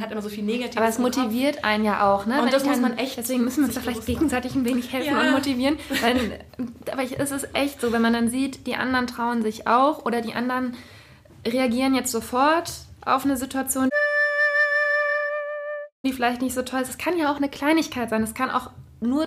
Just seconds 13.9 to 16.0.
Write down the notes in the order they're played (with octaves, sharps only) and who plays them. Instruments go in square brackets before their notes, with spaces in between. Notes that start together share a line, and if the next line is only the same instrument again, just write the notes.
[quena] D5 [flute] A6